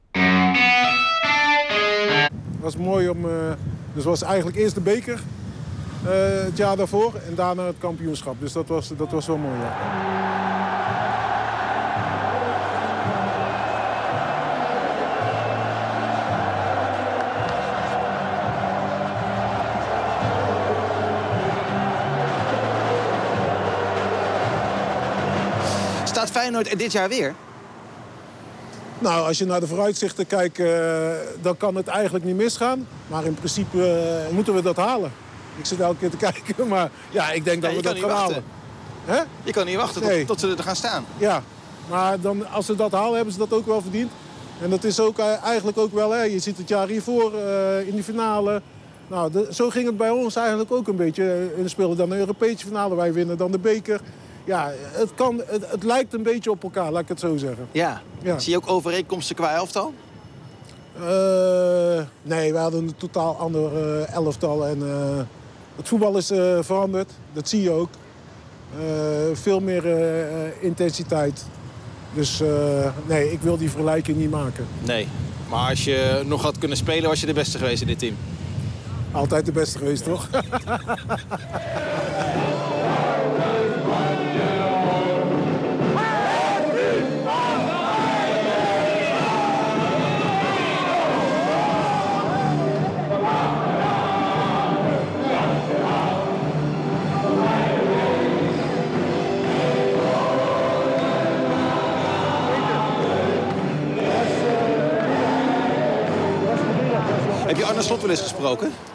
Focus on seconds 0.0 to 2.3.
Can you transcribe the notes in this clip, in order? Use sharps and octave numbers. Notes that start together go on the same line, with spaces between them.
F#2
B3
E5
D4
G#3
D3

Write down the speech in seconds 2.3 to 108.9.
was mooi om... Uh, dus was eigenlijk eerst de beker uh, het jaar daarvoor. En daarna het kampioenschap. Dus dat was, dat was wel mooi, ja. Feyenoord er dit jaar weer? Nou, als je naar de vooruitzichten kijkt, uh, dan kan het eigenlijk niet misgaan. Maar in principe uh, moeten we dat halen. Ik zit elke keer te kijken, maar ja, ik denk dat we dat gaan halen. Hè? Je kan niet wachten nee. tot, tot, ze er gaan staan. Ja, maar dan, als ze dat halen, hebben ze dat ook wel verdiend. En dat is ook eigenlijk ook wel, hè, je ziet het jaar hiervoor in die finale. Nou, de, zo ging het bij ons eigenlijk ook een beetje. We spelen dan de Europese finale, wij winnen dan de beker ja, het, kan, het, het, lijkt een beetje op elkaar, laat ik het zo zeggen. Ja. ja. Zie je ook overeenkomsten qua elftal? Uh, nee, we hadden een totaal ander uh, elftal. En, uh, het voetbal is veranderd, dat zie je ook. veel meer intensiteit. Dus nee, ik wil die vergelijking niet maken. Nee, maar als je nog had kunnen spelen, was je de beste geweest in dit team? Altijd de beste geweest, toch? Heb je Arne Slot wel eens gesproken?